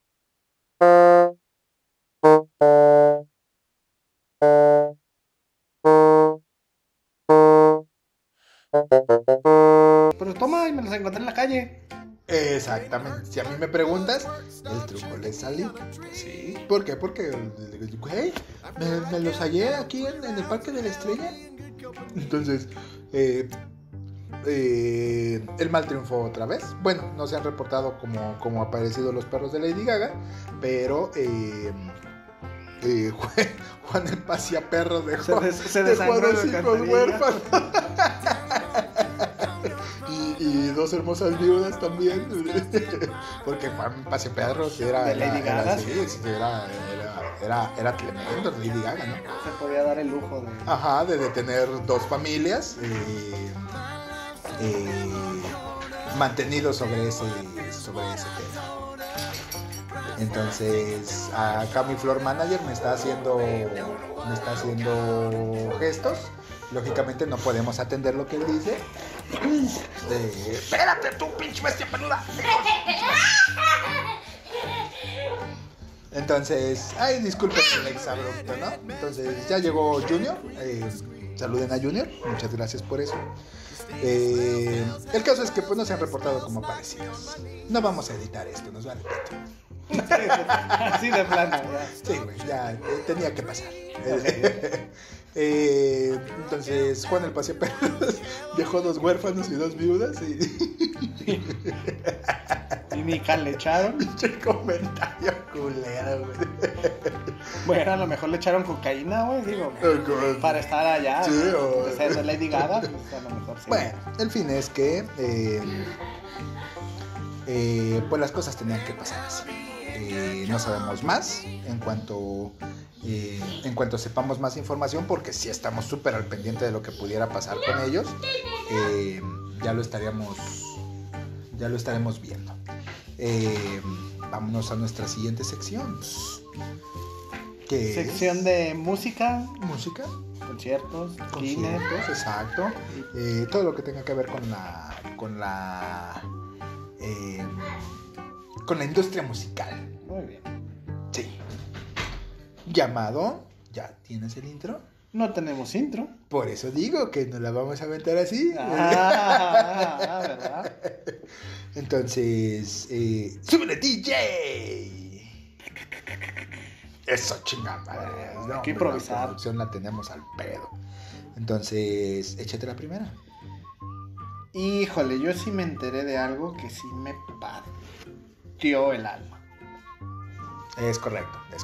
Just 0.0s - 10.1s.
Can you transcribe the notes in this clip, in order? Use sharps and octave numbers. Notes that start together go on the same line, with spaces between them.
F3
D#3
D3
D3
D#3
D#3
D3
C3
A#2
C3
D#3